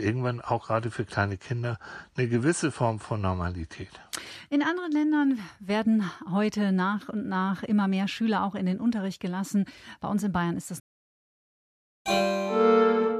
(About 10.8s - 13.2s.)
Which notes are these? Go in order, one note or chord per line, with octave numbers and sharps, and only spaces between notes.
G3 F4 G5
A#3 A4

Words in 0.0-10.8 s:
irgendwann auch gerade für kleine Kinder eine gewisse Form von Normalität. In anderen Ländern werden heute nach und nach immer mehr Schüler auch in den Unterricht gelassen. Bei uns in Bayern ist das